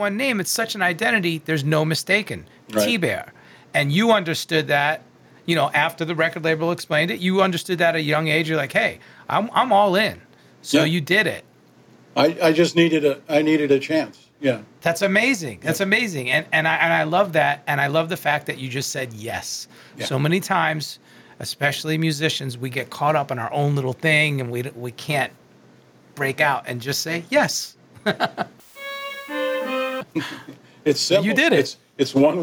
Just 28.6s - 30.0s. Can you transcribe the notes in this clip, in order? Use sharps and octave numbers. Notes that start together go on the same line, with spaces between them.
C#5
D4 C5
C4 D#5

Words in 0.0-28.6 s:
one name, it's such an identity. There's no mistaken. Right. T Bear, and you understood that you know, after the record label explained it, you understood that at a young age. You're like, hey, I'm, I'm all in. So Yeah. you did it. I, I just needed a I needed a chance. Yeah. That's amazing. That's amazing. And and I and I love that. And I love the fact that you just said yes. Yeah. So many times, especially musicians, we get caught up in our own little thing and we we can't break out and just say yes.